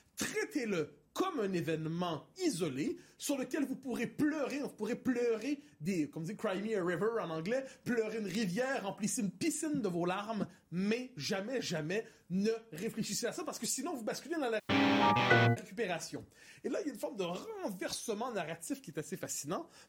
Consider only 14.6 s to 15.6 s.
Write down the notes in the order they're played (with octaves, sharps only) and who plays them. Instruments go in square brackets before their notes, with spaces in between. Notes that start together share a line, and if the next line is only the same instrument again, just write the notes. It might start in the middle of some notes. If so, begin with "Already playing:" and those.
[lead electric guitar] G#2 G3 [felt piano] C#4
[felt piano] G#5 A#5 D6
[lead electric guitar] B2 G3
[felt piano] A#2 F#6 B6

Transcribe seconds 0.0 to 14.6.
Traitez-le comme un événement isolé sur lequel vous pourrez pleurer, vous pourrez pleurer des, comme dit Cry Me a River en anglais, pleurer une rivière, remplissez une piscine de vos larmes, mais jamais, jamais ne réfléchissez à ça parce que sinon vous basculez dans la